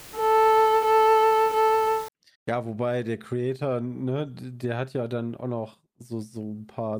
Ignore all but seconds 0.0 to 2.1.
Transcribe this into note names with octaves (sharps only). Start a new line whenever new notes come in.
A4
A4
A4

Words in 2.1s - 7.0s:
Ja, wobei der Creator, ne, der hat ja dann auch noch so, so ein paar